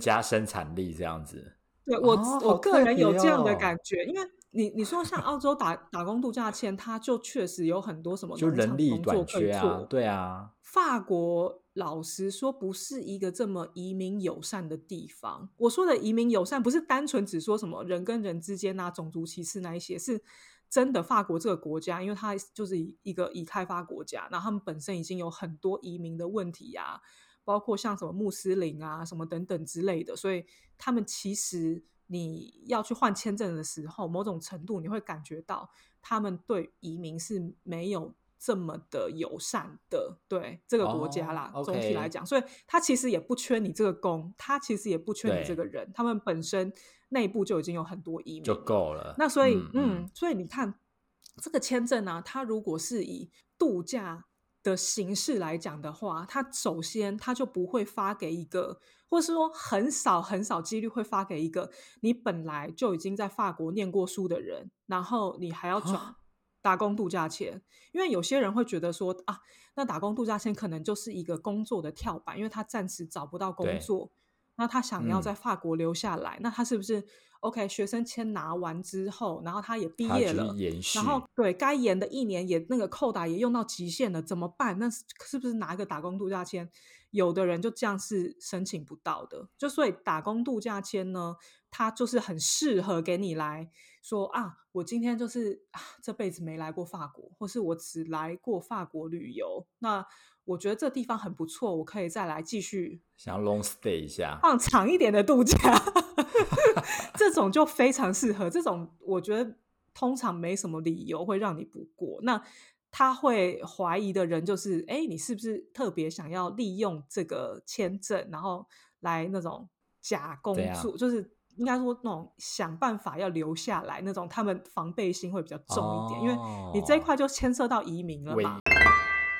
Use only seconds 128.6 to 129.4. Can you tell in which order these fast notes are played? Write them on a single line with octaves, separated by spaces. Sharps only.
E7 C7 G6 B6 D6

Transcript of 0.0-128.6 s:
加生产力这样子。对我、哦我个人有这样的感觉，因为你你说像澳洲打打工度假签，它就确实有很多什么就人力短缺啊对啊，法国老实说不是一个这么移民友善的地方。我说的移民友善，不是单纯只说什么人跟人之间啊、种族歧视那一些，是真的法国这个国家，因为它就是一个已开发国家，那他们本身已经有很多移民的问题啊，包括像什么穆斯林啊、什么等等之类的，所以他们其实。你要去换签证的时候，某种程度你会感觉到他们对移民是没有这么的友善的，对这个国家啦。哦总体来讲，所以他其实也不缺你这个工，他其实也不缺你这个人，他们本身内部就已经有很多移民就了够了。那所以，嗯嗯所以你看这个签证啊，它如果是以度假的形式来讲的话，它首先它就不会发给一个，或是说很少很少几率会发给一个你本来就已经在法国念过书的人，然后你还要转啊打工度假签，因为有些人会觉得说啊，那打工度假签可能就是一个工作的跳板，因为他暂时找不到工作。那他想要嗯在法国留下来，那他是不是 OK？学生签拿完之后，然后他也毕业了，延续，然后对该延的一年也那个扣打也用到极限了，怎么办？那是是不是拿一个打工度假签？有的人就这样是申请不到的。就所以打工度假签呢，它就是很适合给你来说啊，我今天就是啊这辈子没来过法国，或是我只来过法国旅游，那 我觉得这地方很不错，我可以再来继续想要 long stay 一下，放长一点的度假，这种就非常适合。这种我觉得通常没什么理由会让你不过。那他会怀疑的人就是，哎，你是不是特别想要利用这个签证，然后来那种假工作，就是。应该说，那种想办法要留下来，那种他们防备心会比较重一点，因为你这一块就牵涉到移民了伪嘛。